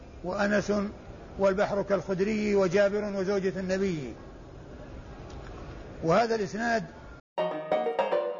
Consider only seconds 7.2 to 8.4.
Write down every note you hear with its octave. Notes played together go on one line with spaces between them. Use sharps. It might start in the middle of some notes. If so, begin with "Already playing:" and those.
F3 F#4 D#5 A#5
D#3 D#4
A#3 D#5 F5 F#5
A#4
G#3 C5 C#5 F5 A#5
F4 B4 D5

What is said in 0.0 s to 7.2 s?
وأنس والبحر كالخدري وجابر وزوجة النبي. وهذا الإسناد